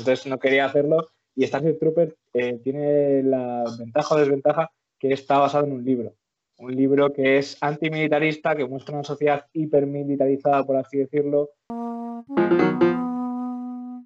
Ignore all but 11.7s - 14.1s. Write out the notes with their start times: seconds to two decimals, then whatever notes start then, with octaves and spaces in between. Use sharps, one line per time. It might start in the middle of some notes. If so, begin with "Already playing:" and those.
Already playing: A#3
12.28 C#4
12.37 F3 G#3 B3
12.51 F3
12.59 D#3 F#3
12.81 F3